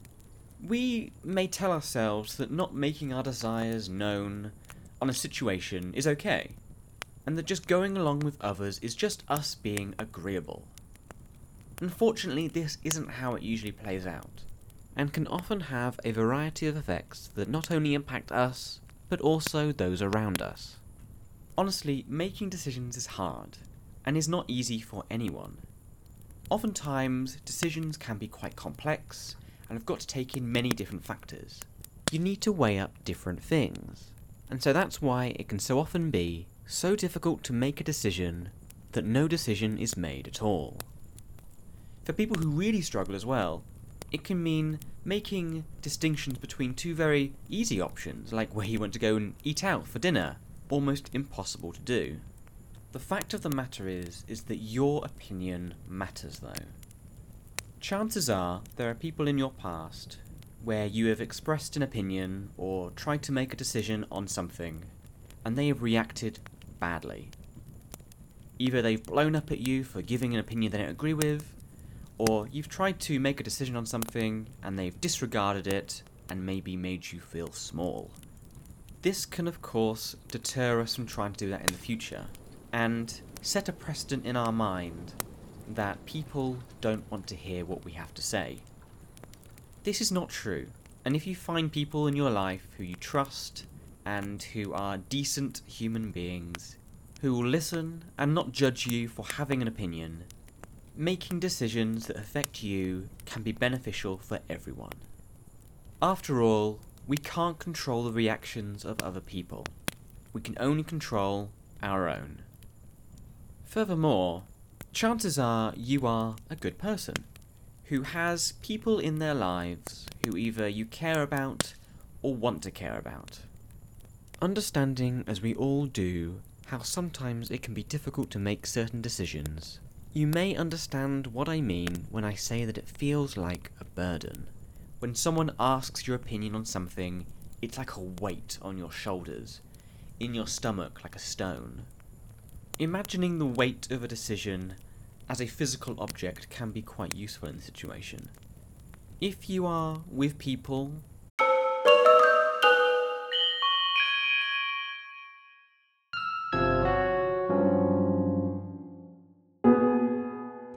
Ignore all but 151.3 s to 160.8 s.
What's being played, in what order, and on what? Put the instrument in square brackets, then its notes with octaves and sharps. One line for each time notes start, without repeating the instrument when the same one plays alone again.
[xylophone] C5 A5 E6 C#7
B4 D5 C#6 F7
D#5 E6
D#6 G6
B4 G#5 D#6 F#6 F7 G7
[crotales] A#6 F#7 G7
C#6
G#6 D7 D#7
D#7
[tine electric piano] E6 F6
G1 C3 F3 E6 G#6
F#4 C#5
G2 F3 F#3 C#4
[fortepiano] B2 B3 G#4